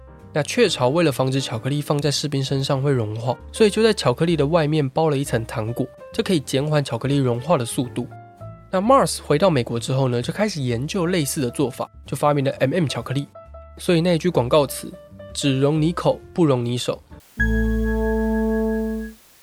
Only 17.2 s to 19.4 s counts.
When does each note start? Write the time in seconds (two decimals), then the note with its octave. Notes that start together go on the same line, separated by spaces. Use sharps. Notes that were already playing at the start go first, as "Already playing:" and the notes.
17.39 A1 A3 G#6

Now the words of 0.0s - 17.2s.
那雀巢为了防止巧克力放在士兵身上会融化，所以就在巧克力的外面包了一层糖果，这可以减缓巧克力融化的速度。那 Mars 回到美国之后呢，就开始研究类似的做法，就发明了 M&M 巧克力。所以那一句广告词“只溶你口，不溶你手”，